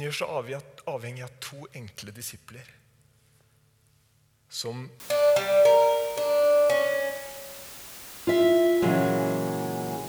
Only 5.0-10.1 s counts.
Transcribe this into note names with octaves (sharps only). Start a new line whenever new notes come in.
D4
G3
A#4
D4
C#4
F4 E5
A#2 C#3 E3 F#3 G#3